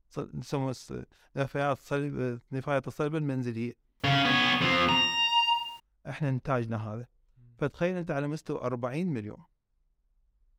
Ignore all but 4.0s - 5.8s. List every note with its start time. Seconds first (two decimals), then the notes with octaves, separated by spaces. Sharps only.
4.04 C#3 C#4
4.25 B3 C#5
4.62 F3 C4
4.89 A#5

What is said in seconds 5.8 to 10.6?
إحنا إنتاجنا هذا. فتخيل أنت على مستوى 40 مليون.